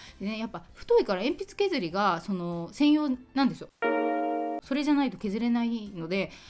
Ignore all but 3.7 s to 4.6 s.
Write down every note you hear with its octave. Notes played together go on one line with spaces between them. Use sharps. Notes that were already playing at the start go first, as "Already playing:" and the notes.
A#3 D#4 G#4 A#4 C#5 F5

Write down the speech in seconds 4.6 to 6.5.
それじゃないと削れないので